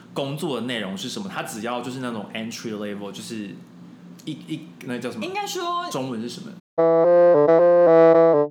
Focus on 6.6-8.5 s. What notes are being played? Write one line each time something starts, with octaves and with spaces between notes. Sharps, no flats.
E3
F3
D3
E3
F3
E3
E3
D3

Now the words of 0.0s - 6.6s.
工作的内容是什么，他只要就是那种 entry level，就是 一一那叫什么应？该说，中文是什么？